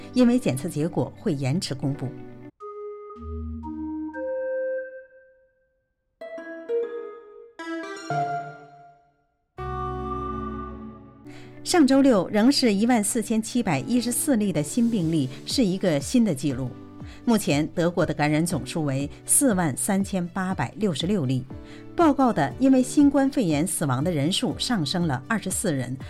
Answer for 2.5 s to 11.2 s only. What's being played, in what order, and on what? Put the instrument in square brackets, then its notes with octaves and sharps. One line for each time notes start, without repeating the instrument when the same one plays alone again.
[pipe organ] G#4
D#2
D#4
C5
[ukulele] E5
E4
A#4
G#4
[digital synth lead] E4
G4
F6
[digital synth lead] D3 [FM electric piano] F5
[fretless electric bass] C2 [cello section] A2 A3 C#4 [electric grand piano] F#4 [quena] D6